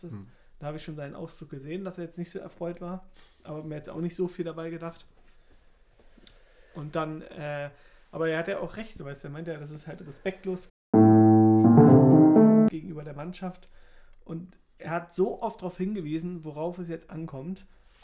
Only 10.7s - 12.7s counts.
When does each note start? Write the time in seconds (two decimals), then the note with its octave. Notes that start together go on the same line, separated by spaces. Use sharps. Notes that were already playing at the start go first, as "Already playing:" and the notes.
10.94 A2
11.64 A#2
11.77 D3
11.88 C3
12.12 D#3
12.36 A3